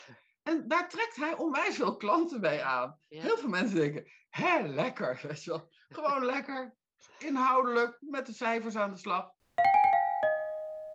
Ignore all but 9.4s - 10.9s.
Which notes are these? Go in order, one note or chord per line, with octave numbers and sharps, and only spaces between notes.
F5
G5
G#5
G5
F5
D#5